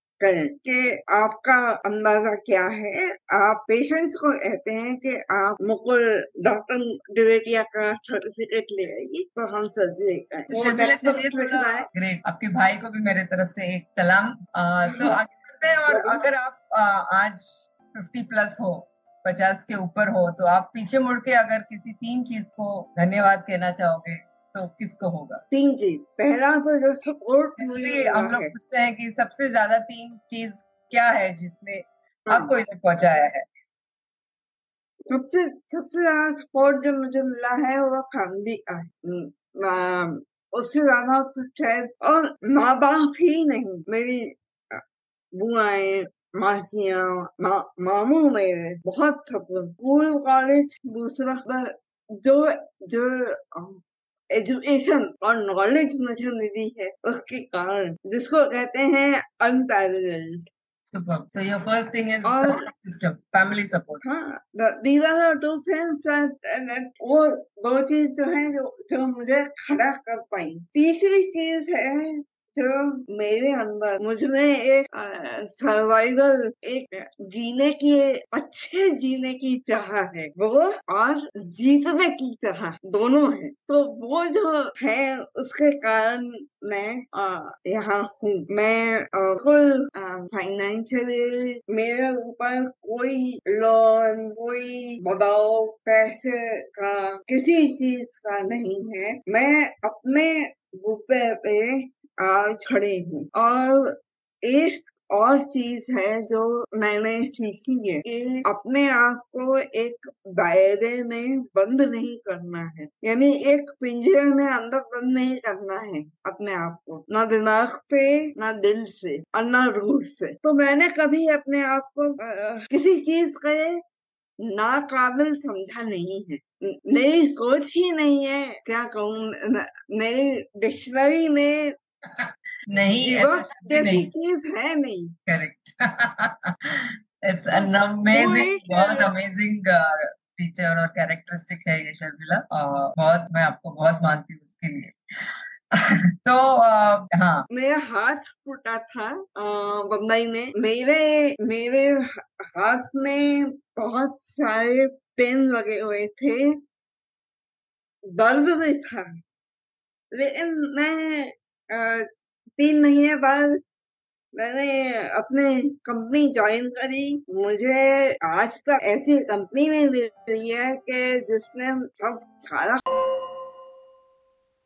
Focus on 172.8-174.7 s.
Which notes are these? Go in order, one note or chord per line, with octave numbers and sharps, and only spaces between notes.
C5 C6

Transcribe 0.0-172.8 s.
करें कि आपका अंदाज़ा क्या है? आप पेशेंट्स को कहते हैं कि आप मुकुल डॉक्टर डिवेटिया का सर्टिफिकेट ले आइए तो हम सर्जरी करें। ग्रेट आपके भाई को भी मेरे तरफ़ से एक सलाम। आ, तो आगे बढ़ते हैं और अगर आप आ, आज फिफ्टी प्लस हो पचास के ऊपर हो तो आप पीछे मुड़ के अगर किसी तीन चीज़ को धन्यवाद कहना चाहोगे तो किसको होगा? तीन चीज़। पहला तो जो सपोर्ट मुझे हम लोग पूछते हैं कि सबसे ज़्यादा तीन चीज़ क्या है जिसने हाँ। आपको इधर पहुँचाया है? सबसे सबसे ज़्यादा सपोर्ट जो मुझे मिला है वो फैमिली का उससे ज़्यादा शायद और माँ बाप ही नहीं मेरी बुआएँ मासियाँ मा, मामू मेरे बहुत सपोर्ट। स्कूल कॉलेज दूसरा जो जो एजुकेशन और नॉलेज मुझे मिली है उसके कारण जिसको कहते हैं अनपैरल हाँ, वो दो चीज़ जो है जो मुझे खड़ा कर पाई। तीसरी चीज़ है जो मेरे अंदर, मुझमें एक सर्वाइवल एक जीने की, अच्छे जीने की चाह है। वो और जीतने की चाह दोनों है। तो वो जो है, उसके कारण मैं यहाँ हूँ। मैं कुल फाइनेंशियली मेरे ऊपर कोई लोन कोई दबाव, पैसे का किसी चीज़ का नहीं है। मैं अपने रुपए पे खड़े हूँ। और एक और चीज़ है जो मैंने सीखी है कि अपने आप को एक दायरे में बंद नहीं करना है। यानी एक पिंजरे में अंदर बंद नहीं करना है अपने आप को। ना दिमाग पे, ना दिल से और ना रूह से। तो मैंने कभी अपने आप को किसी चीज़ के नाकाबिल समझा नहीं है। मेरी सोच ही नहीं है। क्या कहूँ मेरी डिक्शनरी में नहीं नहीं। चीज़ है नहीं। करेक्ट इट्स अमेजिंग बहुत अमेजिंग फीचर और कैरेक्टरिस्टिक है ये शर्मिला। और बहुत मैं आपको बहुत मानती हूँ उसके लिए। तो आ, हाँ। मेरा हाथ फूटा था बम्बई में मेरे मेरे हाथ में बहुत सारे पेन लगे हुए थे। दर्द भी था। लेकिन मैं तीन महीने बाद मैंने अपने कंपनी ज्वाइन करी। मुझे आज तक ऐसी कंपनी में मिली है कि जिसने सब सारा